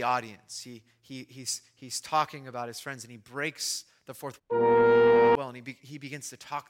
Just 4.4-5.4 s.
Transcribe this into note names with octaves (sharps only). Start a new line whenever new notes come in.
A#2 G3 B3 A#4